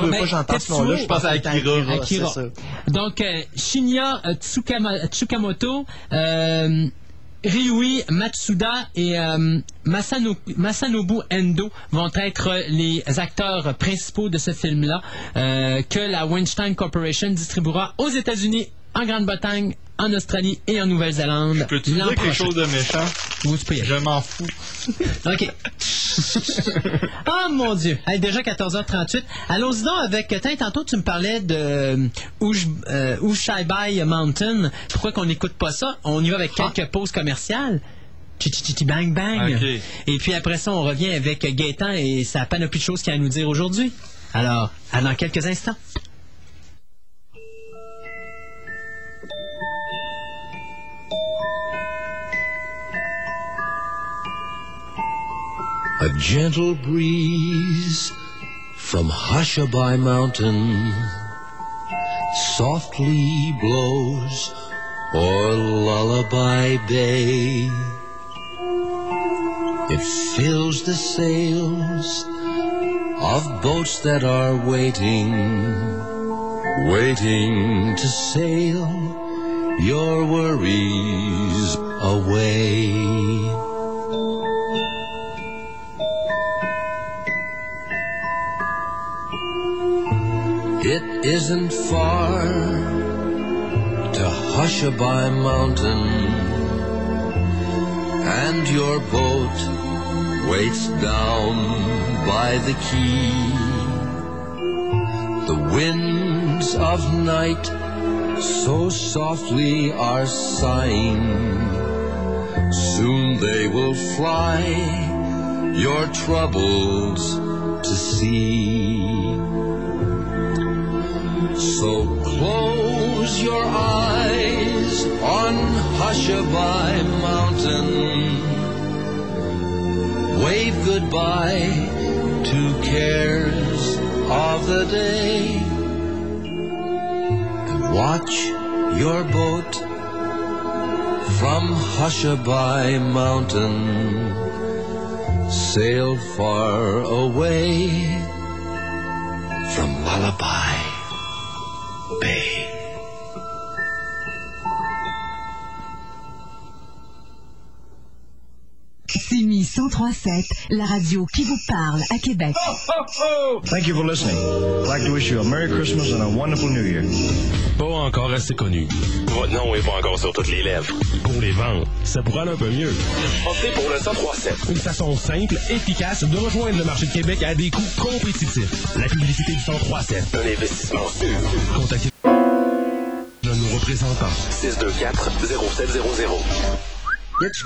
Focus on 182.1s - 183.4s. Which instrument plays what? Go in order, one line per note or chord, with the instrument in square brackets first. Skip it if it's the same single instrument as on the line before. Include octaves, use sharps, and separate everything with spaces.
[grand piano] B3 C4 E4 F4 B4 C#5